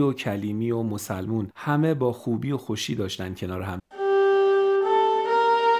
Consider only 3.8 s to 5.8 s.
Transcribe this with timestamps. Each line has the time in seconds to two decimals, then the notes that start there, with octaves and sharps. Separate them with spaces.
3.96 G4
4.84 A4
5.28 A#4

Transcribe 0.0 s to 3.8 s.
و کلیمی و مسلمون همه با خوبی و خوشی داشتن کنار هم